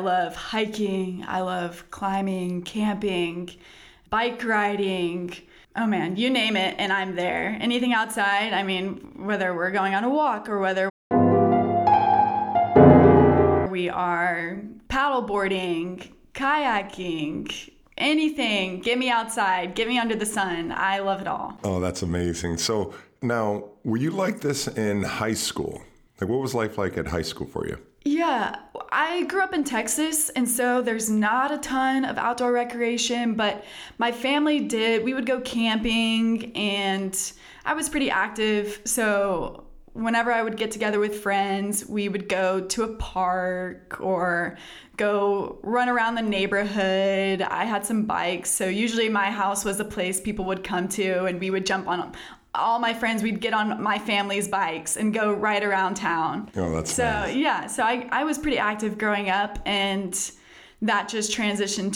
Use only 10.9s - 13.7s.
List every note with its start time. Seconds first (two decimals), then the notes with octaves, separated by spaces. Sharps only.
11.11 G#2 F3 G#3 B3 F4
11.32 G4
11.52 F5
11.87 G#5
11.93 G5
12.13 G#5
12.55 F5
12.75 F2 D3 F3 G#3 B3 G#4
12.90 G#4
13.03 G4
13.17 G#4
13.37 G4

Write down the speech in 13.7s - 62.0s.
we are paddleboarding, kayaking, anything. Get me outside, get me under the sun. I love it all. Oh, that's amazing. So now, were you like this in high school? Like, what was life like at high school for you? Yeah, I grew up in Texas, and so there's not a ton of outdoor recreation, but my family did. We would go camping, and I was pretty active. So whenever I would get together with friends, we would go to a park or go run around the neighborhood. I had some bikes, so usually my house was a place people would come to, and we would jump on all my friends. We'd get on my family's bikes and go right around town. Oh, that's so nice. yeah. So I I was pretty active growing up, and that just transitioned